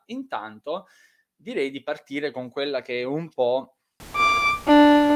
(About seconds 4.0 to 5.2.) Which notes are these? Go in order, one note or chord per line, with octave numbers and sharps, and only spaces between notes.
D6
D4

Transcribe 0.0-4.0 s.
Intanto direi di partire con quella che è un po'